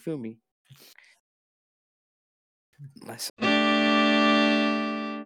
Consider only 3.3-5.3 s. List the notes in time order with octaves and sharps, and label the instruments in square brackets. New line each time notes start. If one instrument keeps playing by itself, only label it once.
[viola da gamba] A3 D4 G4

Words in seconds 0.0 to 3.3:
feel me? Nice,